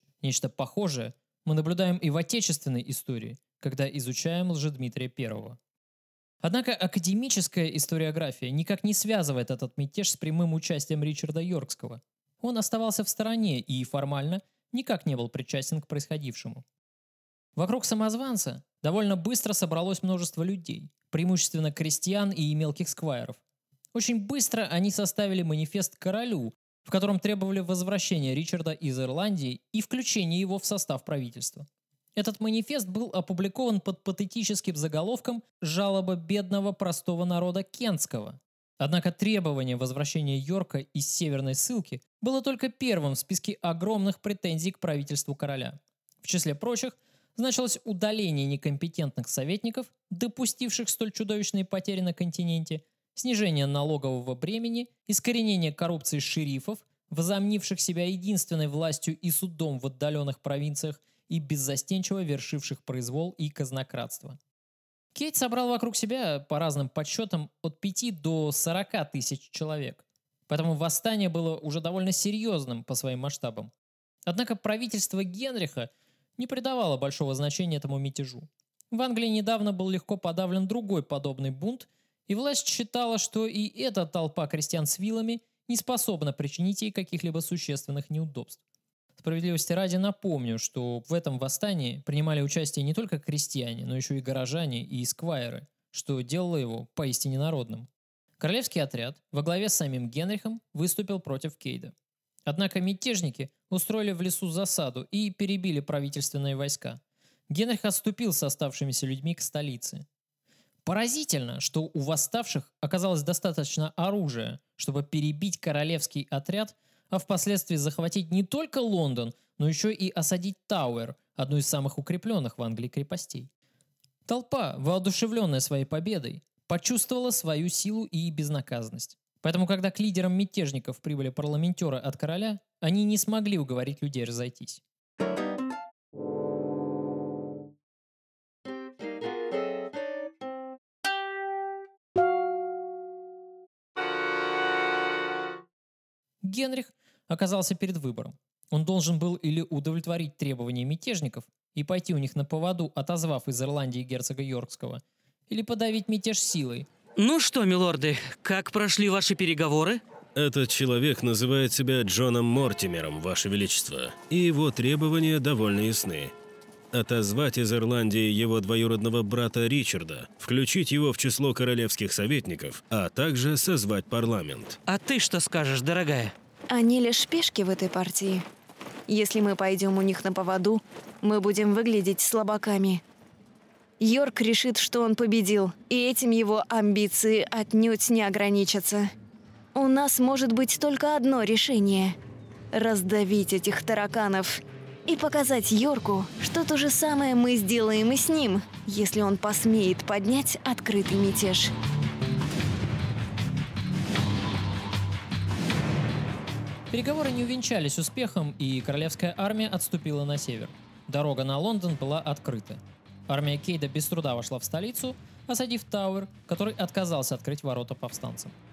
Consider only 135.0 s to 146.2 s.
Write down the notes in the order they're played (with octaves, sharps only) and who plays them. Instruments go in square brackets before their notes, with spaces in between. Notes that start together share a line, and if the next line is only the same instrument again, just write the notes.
[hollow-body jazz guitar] D3 F#3 A3 E4 A#4 C#5
G3 A#3 B3 D4 D#4 G4
C4
F5 A5
[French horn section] G#2 B2 D3
[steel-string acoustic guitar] C4 G4
G3 A#3 D#4 F5
A#3 B3 F4 F#4 G#4 A#4
F#3 C4 G#4 A4 D#5 E5
D4 D#4 C#5 D5
C4
[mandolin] G4
[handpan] F#4 F5
[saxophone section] D3 F3 F#4 A#4 F#5